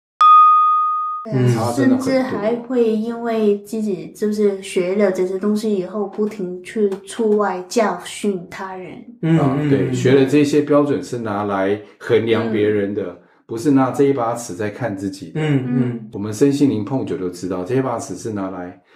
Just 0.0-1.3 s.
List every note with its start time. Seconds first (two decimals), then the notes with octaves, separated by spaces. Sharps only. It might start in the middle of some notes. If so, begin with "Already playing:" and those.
0.21 D#6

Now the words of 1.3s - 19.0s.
甚至还会因为自己就是学了这些东西以后，不停去出外教训他人。嗯，对，学了这些标准是拿来衡量别人的，不是拿这一把尺在看自己的。嗯嗯，我们身心灵碰久都知道，这一把尺是拿来